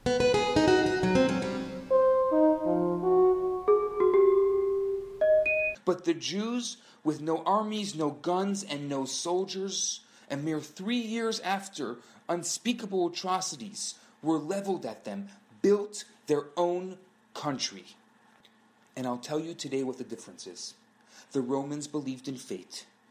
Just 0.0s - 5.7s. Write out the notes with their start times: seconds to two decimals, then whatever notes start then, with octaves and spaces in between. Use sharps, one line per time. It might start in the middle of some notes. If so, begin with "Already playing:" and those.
0.06 B3
0.20 B4
0.34 G#4
0.56 D#4
0.68 F#4
0.86 F#4
1.03 F#3
1.15 C4
1.29 C#4
1.42 G3
1.91 C5
2.32 D#4
2.66 F3
3.03 F#4
3.68 G#4
4.00 F#4
4.14 G4
5.21 D#5
5.46 D#7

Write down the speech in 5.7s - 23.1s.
But the Jews, with no armies, no guns, and no soldiers, a mere three years after unspeakable atrocities were leveled at them, built their own country. And I'll tell you today what the difference is. The Romans believed in fate.